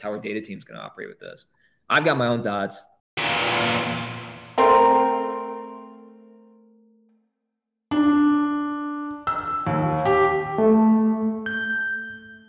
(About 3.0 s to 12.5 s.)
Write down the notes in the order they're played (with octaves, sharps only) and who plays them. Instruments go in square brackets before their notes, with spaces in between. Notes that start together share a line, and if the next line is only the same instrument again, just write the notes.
[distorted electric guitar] E2 A#2
[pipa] A3 C4 A#4
[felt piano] D4
E6
D#2
G4
[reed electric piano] A3
G6